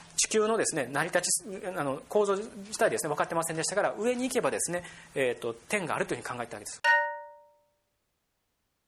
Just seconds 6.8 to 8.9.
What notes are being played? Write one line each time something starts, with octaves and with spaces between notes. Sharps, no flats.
D5 A#5 F#6 A#6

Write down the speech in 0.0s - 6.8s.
地球のですね成り立ちあの構造自体ですね分かってませんでしたから上に行けばですね、えーと、天があるというふうに考えたわけです。